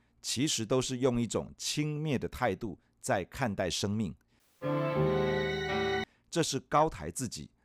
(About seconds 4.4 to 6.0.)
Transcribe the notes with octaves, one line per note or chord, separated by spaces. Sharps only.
D3 F3 C4 E4 A4
D#2 A#2 G#3 F#5 A#6 B6
A2 G3